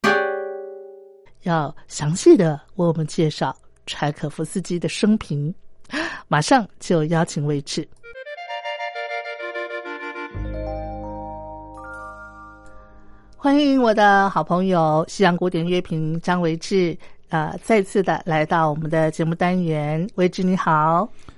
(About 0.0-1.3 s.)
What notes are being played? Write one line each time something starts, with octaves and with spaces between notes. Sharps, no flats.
G4 G#4 C#5 D5 F#5 G5